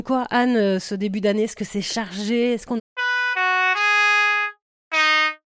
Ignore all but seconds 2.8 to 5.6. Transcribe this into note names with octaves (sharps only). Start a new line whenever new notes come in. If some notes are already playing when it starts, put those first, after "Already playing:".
B4
F#4
G#4
D#4